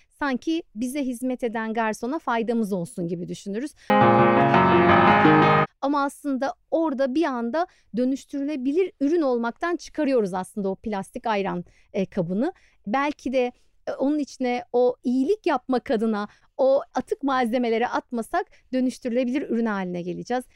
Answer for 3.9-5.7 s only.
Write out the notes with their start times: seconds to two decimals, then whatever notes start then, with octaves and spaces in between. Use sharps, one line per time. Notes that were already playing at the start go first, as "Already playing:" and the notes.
Already playing: G#3 C4
4.01 A#2
4.19 A#2
4.37 C#3
4.54 F#2
4.72 F3
4.89 G#1
5.07 G#3
5.24 D#3
5.42 D#4